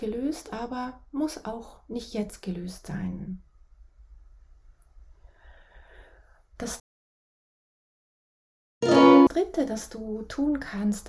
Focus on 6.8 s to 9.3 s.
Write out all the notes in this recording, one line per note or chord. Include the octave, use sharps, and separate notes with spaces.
C#4 F4 A#4 B4 D#5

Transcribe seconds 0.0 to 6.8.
gelöst, aber muss auch nicht jetzt gelöst sein. Das